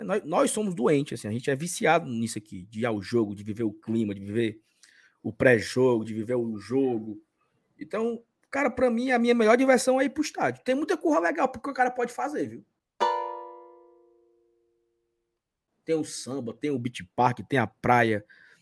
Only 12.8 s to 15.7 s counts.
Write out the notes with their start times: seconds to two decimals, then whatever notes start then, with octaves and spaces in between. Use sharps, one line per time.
13.00 F4 A#4 B4 D5 A5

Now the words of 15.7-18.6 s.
Tem o samba, tem o beach park, tem a praia,